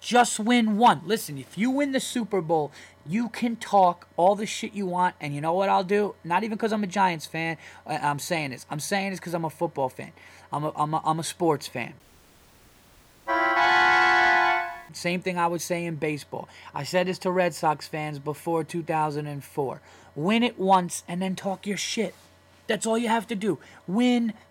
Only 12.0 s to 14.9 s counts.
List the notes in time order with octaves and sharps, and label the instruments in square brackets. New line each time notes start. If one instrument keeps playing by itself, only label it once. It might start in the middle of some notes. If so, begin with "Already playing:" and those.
[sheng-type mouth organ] E4 F4 C#5 G5 B5
F4 F#5 G#5 A5 B5 C#6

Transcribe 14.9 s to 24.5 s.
Same thing I would say in baseball. I said this to Red Sox fans before 2004. Win it once and then talk your shit. That's all you have to do. Win